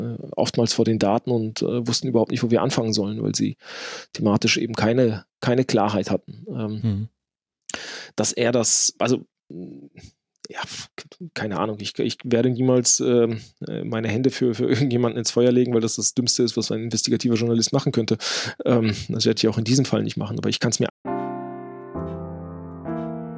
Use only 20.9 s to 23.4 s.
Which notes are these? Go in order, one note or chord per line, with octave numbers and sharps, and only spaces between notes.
C3 G3 D4 F4
F2 E3 G3 C4
E3 A#3 E4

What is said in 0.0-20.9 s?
oftmals vor den Daten und wussten überhaupt nicht, wo wir anfangen sollen, weil sie thematisch eben keine, keine Klarheit hatten. Mhm. Dass er das, also ja, keine Ahnung, ich, ich werde niemals ähm, äh, meine Hände für, für irgendjemanden ins Feuer legen, weil das das Dümmste ist, was ein investigativer Journalist machen könnte. Ähm, das werde ich auch in diesem Fall nicht machen, aber ich kann es mir